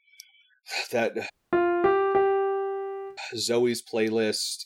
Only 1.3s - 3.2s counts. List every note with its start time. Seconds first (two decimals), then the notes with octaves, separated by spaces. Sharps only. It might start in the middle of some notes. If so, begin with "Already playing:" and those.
1.53 F4
1.84 G4
2.15 G4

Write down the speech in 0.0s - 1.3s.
that